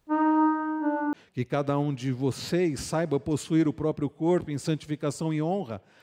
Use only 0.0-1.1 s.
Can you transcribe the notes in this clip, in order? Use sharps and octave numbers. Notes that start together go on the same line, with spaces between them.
D#4
D4